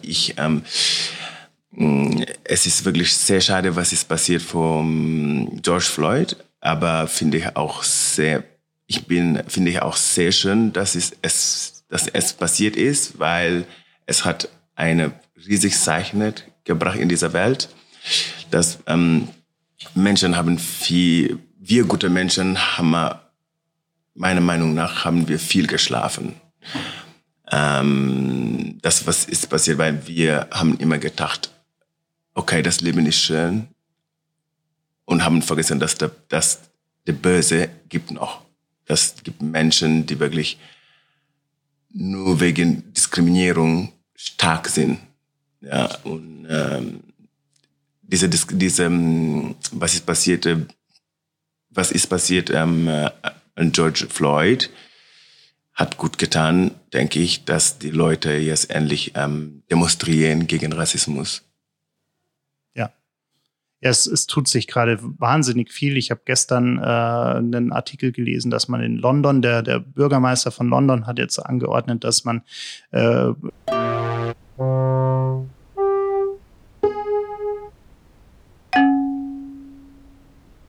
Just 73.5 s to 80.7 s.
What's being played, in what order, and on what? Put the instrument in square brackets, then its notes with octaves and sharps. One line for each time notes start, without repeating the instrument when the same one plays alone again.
[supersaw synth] A#2 [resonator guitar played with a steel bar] G4 E5
[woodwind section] C3
G4
[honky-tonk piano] G#4
[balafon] C#4 F#5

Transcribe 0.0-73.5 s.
ich ähm, es ist wirklich sehr schade, was ist passiert von George Floyd, aber finde ich auch sehr, ich bin, finde ich auch sehr schön, dass es, es, dass es passiert ist, weil es hat eine riesig Zeichen gebracht in dieser Welt, dass ähm, Menschen haben viel, wir gute Menschen haben, meiner Meinung nach, haben wir viel geschlafen. Ähm, das, was ist passiert, weil wir haben immer gedacht, okay, das Leben ist schön und haben vergessen, dass der, dass der Böse gibt noch. Das gibt Menschen, die wirklich nur wegen Diskriminierung stark sind. Ja, und ähm, diese, diese, ähm, was ist passiert, was ist passiert ähm, an George Floyd, hat gut getan, denke ich, dass die Leute jetzt endlich ähm, demonstrieren gegen Rassismus. Ja, es, es tut sich gerade wahnsinnig viel. Ich habe gestern äh, einen Artikel gelesen, dass man in London, der, der Bürgermeister von London hat jetzt angeordnet, dass man äh,